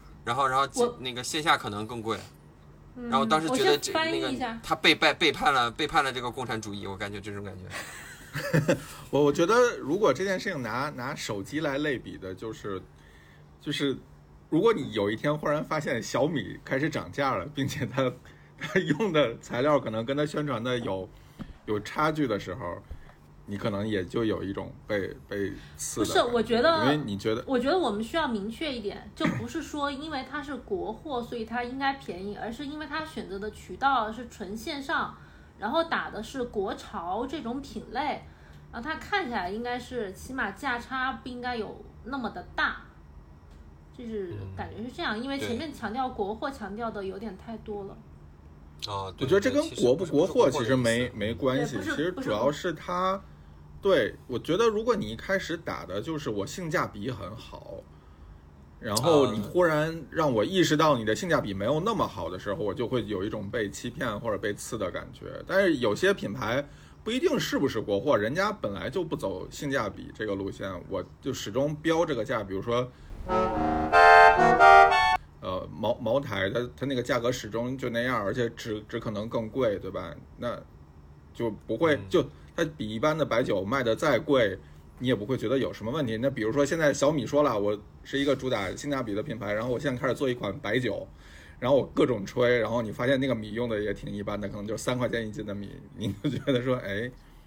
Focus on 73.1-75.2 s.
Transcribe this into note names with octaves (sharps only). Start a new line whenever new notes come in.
A2 F#3
D#2 G#2
A4 C5 D#5 F5 G5 A5
E3 A#3 F#4
G4 A#4 D#5 F5
F#5 A5 C#6